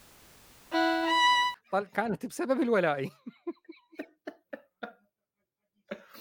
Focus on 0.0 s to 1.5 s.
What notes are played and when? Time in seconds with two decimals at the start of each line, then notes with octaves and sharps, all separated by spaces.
0.72 E4 F#5
1.06 B5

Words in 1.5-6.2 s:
كانت بسبب الولائي.